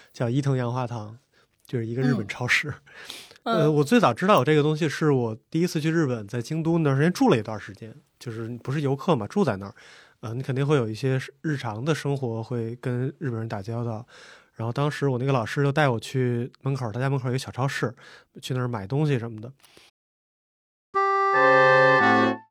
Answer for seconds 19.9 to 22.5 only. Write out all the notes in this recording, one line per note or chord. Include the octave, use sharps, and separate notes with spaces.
G4
C#3 C5 A5
A2 C4 F#4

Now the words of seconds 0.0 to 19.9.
叫伊藤洋华堂，就是一个日本超市。呃，我最早知道有这个东西是我第一次去日本，在京都那段时间住了一段时间，就是不是游客嘛，住在那儿，呃，你肯定会有一些日常的生活会跟日本人打交道。然后当时我那个老师就带我去门口，他家门口有个小超市，去那儿买东西什么的。